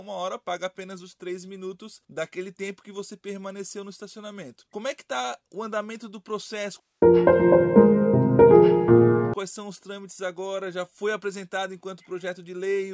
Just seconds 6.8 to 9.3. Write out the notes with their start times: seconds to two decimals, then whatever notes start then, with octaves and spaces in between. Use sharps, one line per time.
7.02 F3 A#4
7.27 C5
7.39 F3
7.52 C5
7.76 G#3 A#4
8.13 C3
8.39 A#4
8.50 F3 G#4
8.88 A#2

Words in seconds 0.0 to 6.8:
uma hora, paga apenas os 3 minutos daquele tempo que você permaneceu no estacionamento. Como é que está o andamento do processo?